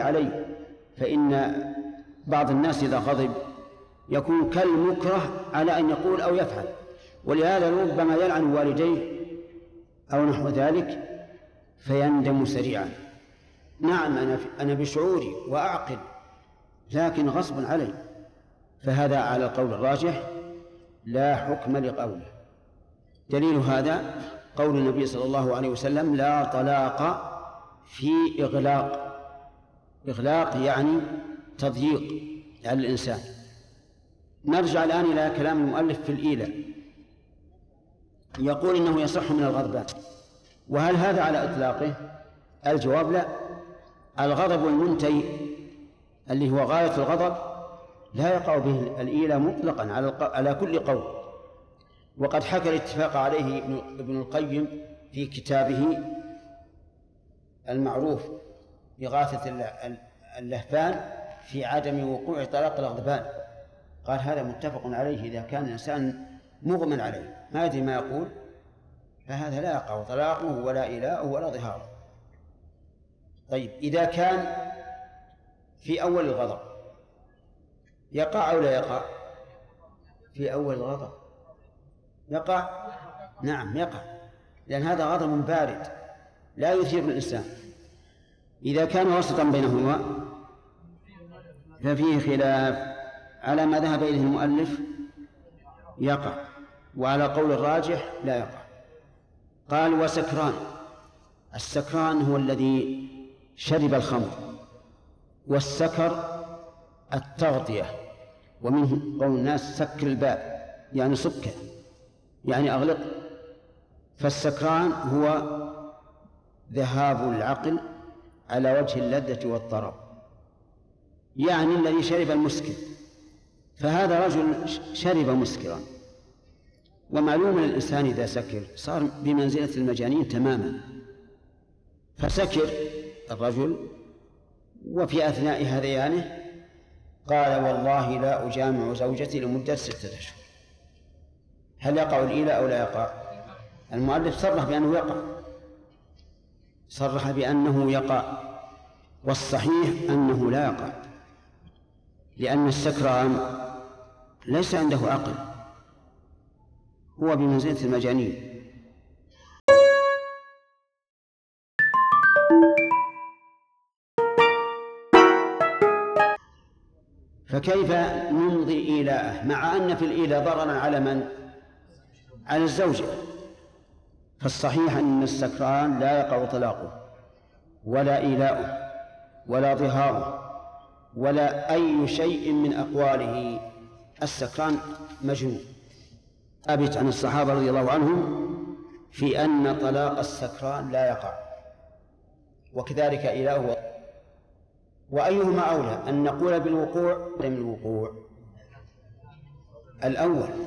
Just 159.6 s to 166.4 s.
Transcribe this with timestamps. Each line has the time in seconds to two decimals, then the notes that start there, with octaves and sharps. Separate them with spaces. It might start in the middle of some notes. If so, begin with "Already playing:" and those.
159.68 C#5
161.79 A6
161.94 C6
162.12 D6
162.23 G6
162.36 D5
162.50 E4
162.62 D5
162.78 D7
162.91 B5
164.18 A#4
164.38 A#4 A#5 D6
165.13 E4 F#4 A#4 G5 B5 E6
165.61 E5
165.82 G#4
166.16 D#5 G#5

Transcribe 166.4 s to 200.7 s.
فكيف نمضي إيلاءه مع أن في الإيلاء ضررا على من؟ على الزوجة فالصحيح أن السكران لا يقع طلاقه ولا إيلاؤه ولا ظهاره. ولا أي شيء من أقواله. السكران مجنون. ثابت عن الصحابة رضي الله عنهم في أن طلاق السكران لا يقع. وكذلك إيلاؤه وأيهما أولى؟ أن نقول بالوقوع عدم الوقوع؟ الأول